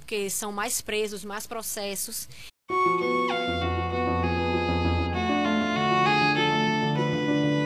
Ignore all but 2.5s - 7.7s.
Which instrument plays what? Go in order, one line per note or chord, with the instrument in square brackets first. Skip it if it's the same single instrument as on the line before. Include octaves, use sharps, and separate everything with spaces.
[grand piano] F#4 [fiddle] C#6
[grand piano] F3
[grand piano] B3 [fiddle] C#6
[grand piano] B3
[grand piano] B3 [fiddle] F5
[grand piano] F2
[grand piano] F2 [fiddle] F#4
[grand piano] F3
[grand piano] B3 [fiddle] F#4
[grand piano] F2
[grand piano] F3 [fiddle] G#4
[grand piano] B3
F3
F2
F2
F2
[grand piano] A3 [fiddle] F#4
[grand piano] D4
[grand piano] A3 [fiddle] F4
[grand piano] A3
[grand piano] D3 [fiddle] F#4
[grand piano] F3
[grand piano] D3 [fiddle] G#4
[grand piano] D3
[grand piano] F3 [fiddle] A4
[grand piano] A3
D3
D3
[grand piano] F3 [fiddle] B4
[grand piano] D3
D4
D3